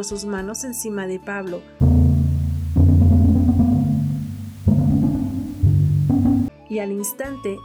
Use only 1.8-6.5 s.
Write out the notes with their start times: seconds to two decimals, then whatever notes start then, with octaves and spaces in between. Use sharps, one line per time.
1.81 E2 C#3 A3 B3
2.76 F2 D3 B3 C#4
2.88 B3 C#4
3.00 A3 B3
3.12 A3 B3
3.24 B3 C#4
3.35 B3 C#4
3.48 A#3 C4
3.59 A3 B3
3.71 G2 D3
4.66 G2 D3 G#3 A#3
4.78 A3 B3
4.90 B3 C#4
5.03 C4 D4
5.14 C4 D4
5.63 G2 D3
6.09 B3 C#4
6.25 B3 C#4